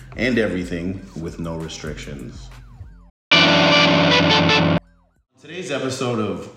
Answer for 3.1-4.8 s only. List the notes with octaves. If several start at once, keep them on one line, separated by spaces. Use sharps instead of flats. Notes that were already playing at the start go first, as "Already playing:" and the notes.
F#2 E3 D4 D5
D5
B4
A4
A4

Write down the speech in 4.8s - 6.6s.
Today's episode of